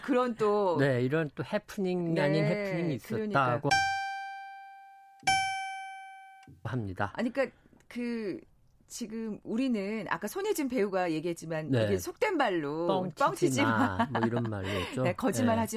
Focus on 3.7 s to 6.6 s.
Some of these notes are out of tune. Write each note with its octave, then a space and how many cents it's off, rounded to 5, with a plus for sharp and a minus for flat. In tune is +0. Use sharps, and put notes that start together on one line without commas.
G5 +0
G5 -25